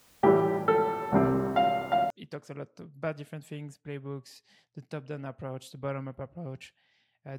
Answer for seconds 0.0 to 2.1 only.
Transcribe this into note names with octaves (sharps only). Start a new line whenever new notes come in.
A2 E3 G3 G4
A4
C2 C3 G3 C4
F5
F5